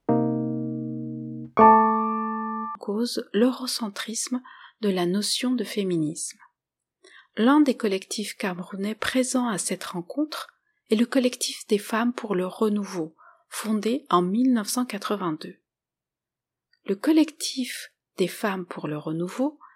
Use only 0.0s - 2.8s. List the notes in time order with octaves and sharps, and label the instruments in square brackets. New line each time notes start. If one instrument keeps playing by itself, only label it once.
[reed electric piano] C3 A#3 D#4
[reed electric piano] A3 C#6 [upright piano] A5 D6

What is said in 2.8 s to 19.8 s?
cause l'eurocentrisme de la notion de féminisme. L'un des collectifs camerounais présents à cette rencontre est le collectif des femmes pour le renouveau, fondé en 1982. Le collectif des femmes pour le renouveau